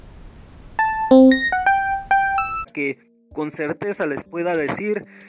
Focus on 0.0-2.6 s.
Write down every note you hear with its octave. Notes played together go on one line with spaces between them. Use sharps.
A5
C4
A#6
F#5
G5
G5
E6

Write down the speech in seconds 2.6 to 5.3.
que con certeza les pueda decir